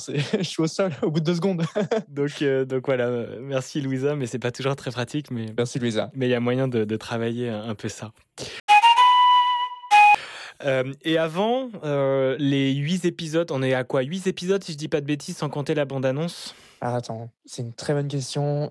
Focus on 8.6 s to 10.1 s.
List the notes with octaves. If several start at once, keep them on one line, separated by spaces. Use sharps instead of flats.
G#5
A#5
B5
G#5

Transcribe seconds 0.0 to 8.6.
Je suis au sol au bout de deux secondes. Donc, euh, donc voilà, euh, merci Louisa, mais c'est pas toujours très pratique, mais Merci Louisa. mais il y a moyen de, de travailler un, un peu ça.